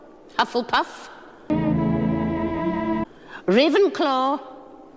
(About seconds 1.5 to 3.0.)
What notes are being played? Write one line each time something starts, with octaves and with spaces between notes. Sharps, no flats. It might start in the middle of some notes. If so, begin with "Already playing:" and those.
Already playing: E2 C#3 E3 A3 D#4
E4
F#2 D3 F#3 A3